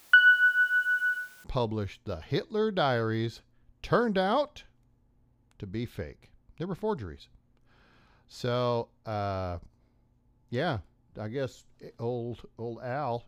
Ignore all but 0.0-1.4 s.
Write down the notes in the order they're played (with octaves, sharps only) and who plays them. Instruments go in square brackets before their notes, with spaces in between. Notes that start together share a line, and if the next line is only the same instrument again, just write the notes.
[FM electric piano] F#6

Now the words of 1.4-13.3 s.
published the Hitler Diaries, turned out to be fake. They were forgeries. So, uh, yeah, I guess old old Al